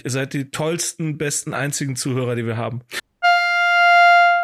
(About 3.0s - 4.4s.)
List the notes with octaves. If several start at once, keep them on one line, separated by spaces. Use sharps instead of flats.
F5